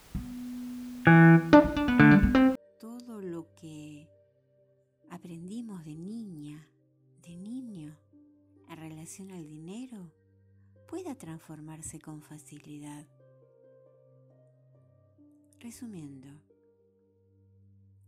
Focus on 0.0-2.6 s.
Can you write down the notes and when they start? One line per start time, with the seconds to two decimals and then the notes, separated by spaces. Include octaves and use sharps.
0.15 B3
1.07 E3
1.53 D4
1.64 E4
1.76 D4
1.88 B3
1.99 D3 A3
2.11 G3
2.23 B3
2.35 C4